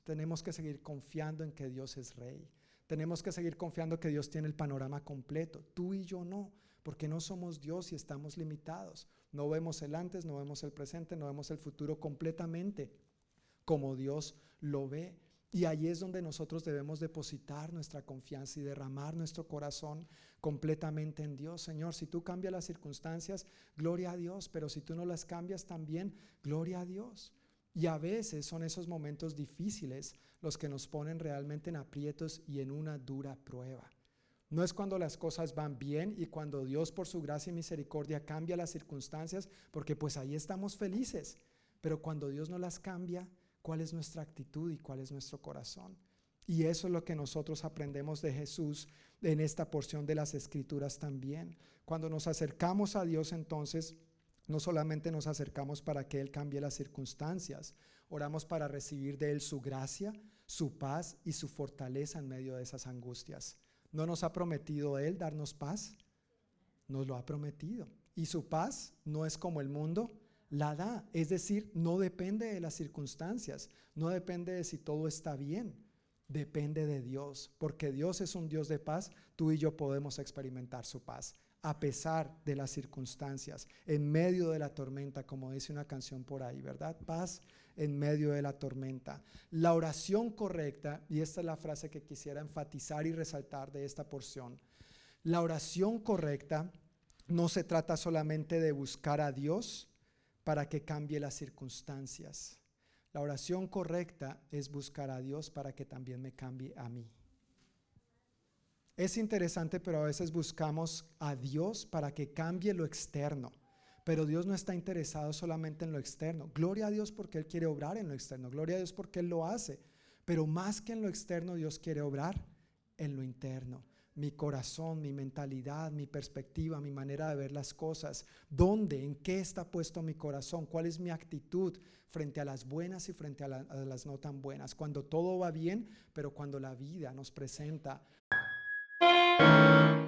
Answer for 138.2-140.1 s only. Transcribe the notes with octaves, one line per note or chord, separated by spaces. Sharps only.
G#6
F4
D#3 E3 A3 C#4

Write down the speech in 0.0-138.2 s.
Tenemos que seguir confiando en que Dios es rey. Tenemos que seguir confiando que Dios tiene el panorama completo. Tú y yo no, porque no somos Dios y estamos limitados. No vemos el antes, no vemos el presente, no vemos el futuro completamente como Dios lo ve. Y ahí es donde nosotros debemos depositar nuestra confianza y derramar nuestro corazón completamente en Dios. Señor, si tú cambias las circunstancias, gloria a Dios, pero si tú no las cambias también, gloria a Dios. Y a veces son esos momentos difíciles los que nos ponen realmente en aprietos y en una dura prueba. No es cuando las cosas van bien y cuando Dios por su gracia y misericordia cambia las circunstancias, porque pues ahí estamos felices. Pero cuando Dios no las cambia, ¿cuál es nuestra actitud y cuál es nuestro corazón? Y eso es lo que nosotros aprendemos de Jesús en esta porción de las escrituras también. Cuando nos acercamos a Dios entonces no solamente nos acercamos para que Él cambie las circunstancias, oramos para recibir de Él su gracia, su paz y su fortaleza en medio de esas angustias. ¿No nos ha prometido Él darnos paz? Nos lo ha prometido. Y su paz no es como el mundo la da. Es decir, no depende de las circunstancias, no depende de si todo está bien, depende de Dios. Porque Dios es un Dios de paz, tú y yo podemos experimentar su paz a pesar de las circunstancias, en medio de la tormenta, como dice una canción por ahí, ¿verdad? Paz en medio de la tormenta. La oración correcta, y esta es la frase que quisiera enfatizar y resaltar de esta porción, la oración correcta no se trata solamente de buscar a Dios para que cambie las circunstancias. La oración correcta es buscar a Dios para que también me cambie a mí. Es interesante, pero a veces buscamos a Dios para que cambie lo externo. Pero Dios no está interesado solamente en lo externo. Gloria a Dios porque Él quiere obrar en lo externo. Gloria a Dios porque Él lo hace. Pero más que en lo externo, Dios quiere obrar en lo interno. Mi corazón, mi mentalidad, mi perspectiva, mi manera de ver las cosas. ¿Dónde? ¿En qué está puesto mi corazón? ¿Cuál es mi actitud frente a las buenas y frente a, las no tan buenas? Cuando todo va bien, pero cuando la vida nos presenta